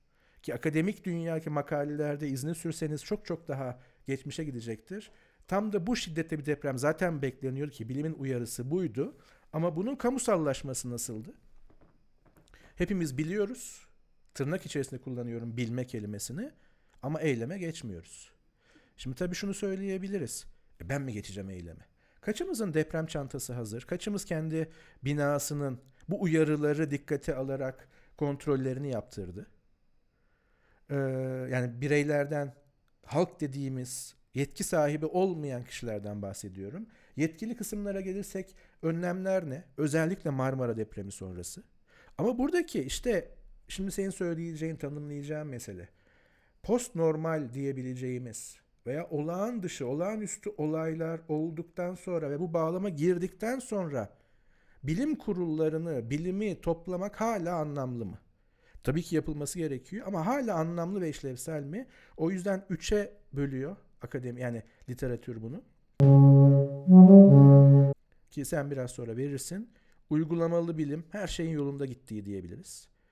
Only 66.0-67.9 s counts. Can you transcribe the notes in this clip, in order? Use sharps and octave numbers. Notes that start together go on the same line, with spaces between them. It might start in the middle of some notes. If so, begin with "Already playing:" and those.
Already playing: C#3
F#3
G3
C#3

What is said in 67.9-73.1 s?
Ki sen biraz sonra verirsin. Uygulamalı bilim her şeyin yolunda gittiği diyebiliriz.